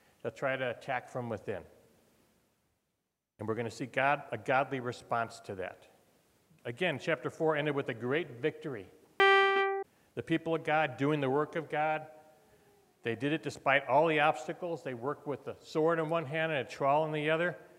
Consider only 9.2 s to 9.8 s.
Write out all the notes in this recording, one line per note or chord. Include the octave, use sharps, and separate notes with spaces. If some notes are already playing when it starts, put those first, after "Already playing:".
Already playing: G4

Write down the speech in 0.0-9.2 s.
He'll try to attack from within. And we're going to see God, a godly response to that. Again, chapter 4 ended with a great victory.